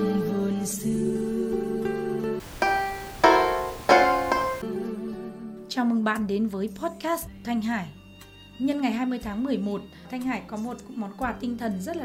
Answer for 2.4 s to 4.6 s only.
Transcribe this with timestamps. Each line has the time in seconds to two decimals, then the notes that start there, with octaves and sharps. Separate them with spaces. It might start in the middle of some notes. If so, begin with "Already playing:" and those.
2.62 G4
3.24 E4 F#4 A4 A#4 C5
3.89 C#4 F4 C5 F5 F#5
4.32 C5